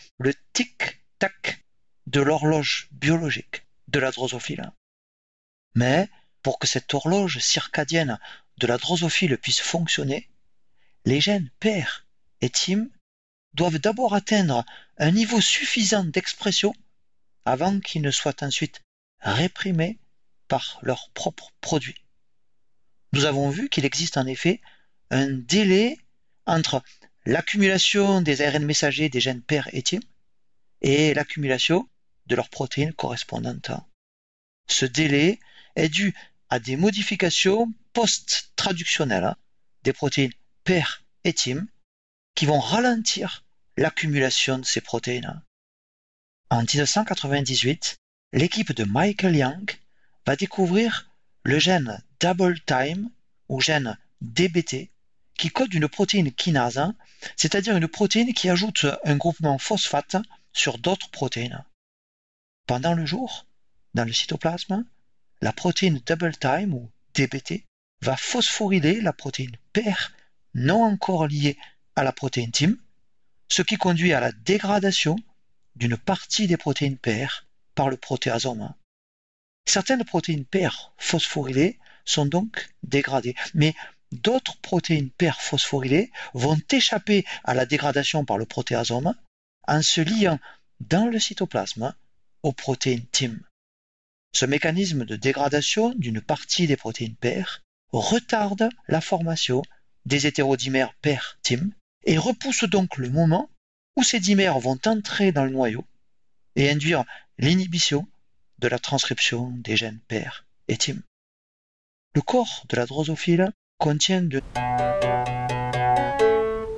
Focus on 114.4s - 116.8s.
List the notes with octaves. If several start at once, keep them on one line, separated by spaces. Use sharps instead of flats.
B2
G3
B2
B2
B2
B2
C#4
A3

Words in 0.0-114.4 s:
le tic-tac de l'horloge biologique de la drosophile. Mais pour que cette horloge circadienne de la drosophile puisse fonctionner, les gènes PER et TIM doivent d'abord atteindre un niveau suffisant d'expression avant qu'ils ne soient ensuite réprimés par leur propre produit. Nous avons vu qu'il existe en effet un délai entre l'accumulation des ARN messagers des gènes PER et TIM et l'accumulation de leurs protéines correspondantes. Ce délai est dû à des modifications post-traductionnelles hein, des protéines PER et TIM qui vont ralentir l'accumulation de ces protéines. En 1998, l'équipe de Michael Young va découvrir le gène double time ou gène DBT qui code une protéine kinase, hein, c'est-à-dire une protéine qui ajoute un groupement phosphate sur d'autres protéines. Pendant le jour, dans le cytoplasme, la protéine double time ou DBT va phosphoryler la protéine PER non encore liée à la protéine TIM, ce qui conduit à la dégradation d'une partie des protéines PER par le protéasome. Certaines protéines PER phosphorylées sont donc dégradées, mais d'autres protéines PER phosphorylées vont échapper à la dégradation par le protéasome en se liant dans le cytoplasme aux protéines TIM. Ce mécanisme de dégradation d'une partie des protéines PER retarde la formation des hétérodimères PER-TIM et repousse donc le moment où ces dimères vont entrer dans le noyau et induire l'inhibition de la transcription des gènes PER et TIM. Le corps de la drosophile contient de